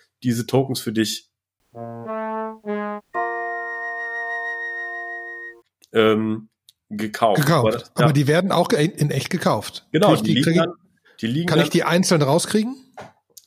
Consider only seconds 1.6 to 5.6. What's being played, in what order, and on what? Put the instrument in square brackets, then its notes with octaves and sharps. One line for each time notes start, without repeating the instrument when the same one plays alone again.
[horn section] A#2
A3
G#3
[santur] A#3 F4 [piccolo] A#6